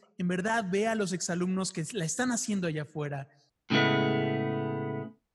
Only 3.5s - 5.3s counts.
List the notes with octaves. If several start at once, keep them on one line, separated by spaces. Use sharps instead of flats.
A2 C#3 G#3 A3 B3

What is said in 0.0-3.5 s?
en verdad ve a los exalumnos que la están haciendo allá afuera.